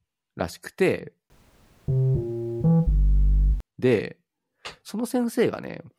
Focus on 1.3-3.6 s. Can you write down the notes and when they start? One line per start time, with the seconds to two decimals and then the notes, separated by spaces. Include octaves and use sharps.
1.88 C3
2.15 A#2
2.64 E3
2.87 G1